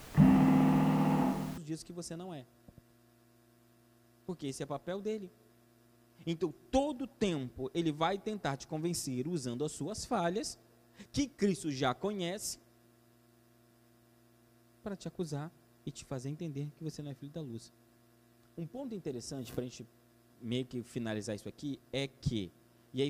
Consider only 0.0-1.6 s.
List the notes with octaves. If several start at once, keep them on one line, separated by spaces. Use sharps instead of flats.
D#3 G3 C4